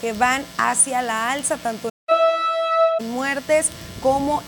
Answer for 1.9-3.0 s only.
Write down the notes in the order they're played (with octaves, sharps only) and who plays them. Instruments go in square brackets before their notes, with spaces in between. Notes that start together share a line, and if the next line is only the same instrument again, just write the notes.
[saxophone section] E5